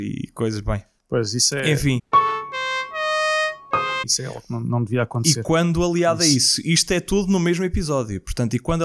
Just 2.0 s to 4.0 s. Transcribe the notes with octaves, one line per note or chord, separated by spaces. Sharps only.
A4 C#6
C5
D#5
C5 D#6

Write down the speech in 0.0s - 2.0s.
e coisas bem. Pois, isso é, Enfim,